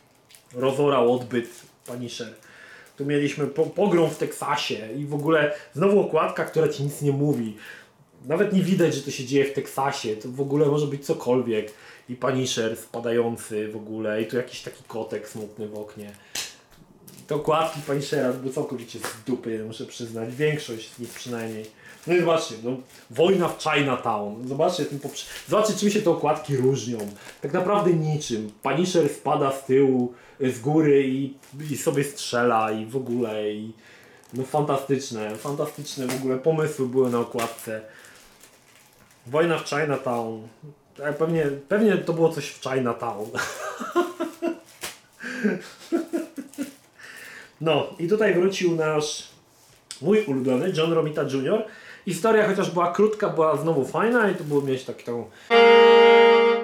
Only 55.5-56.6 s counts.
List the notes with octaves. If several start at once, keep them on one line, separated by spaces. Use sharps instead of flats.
G#3 A#3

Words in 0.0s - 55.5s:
rozorał odbyt Punisher. Tu mieliśmy po, pogrom w Teksasie i w ogóle znowu okładka, która ci nic nie mówi. Nawet nie widać, że to się dzieje w Teksasie. To w ogóle może być cokolwiek. I Punisher spadający w ogóle. I tu jakiś taki kotek smutny w oknie. Te okładki Punishera były całkowicie z dupy, muszę przyznać. Większość z nich przynajmniej. No i zobaczcie, no, wojna w Chinatown. Zobaczcie, ten poprze... zobaczcie, czym się te okładki różnią. Tak naprawdę niczym. Punisher spada z tyłu, z góry i, i sobie strzela i w ogóle. I, no fantastyczne, fantastyczne w ogóle pomysły były na okładce. Wojna w Chinatown. Tak, pewnie, pewnie to było coś w Chinatown. No i tutaj wrócił nasz mój ulubiony John Romita Jr. Historia chociaż była krótka, była znowu fajna i to było mieć taki tą,